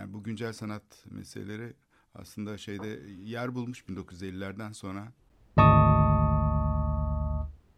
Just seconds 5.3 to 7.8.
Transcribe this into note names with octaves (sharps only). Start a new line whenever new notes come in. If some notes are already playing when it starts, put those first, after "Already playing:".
G#1 D2 D#5 A5 C#6 D#6